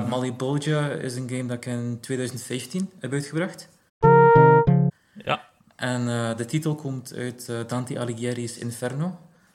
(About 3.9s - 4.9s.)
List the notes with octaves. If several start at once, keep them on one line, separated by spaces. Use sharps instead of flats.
C#3 F3 A#4
C3 D#3
C#3 F3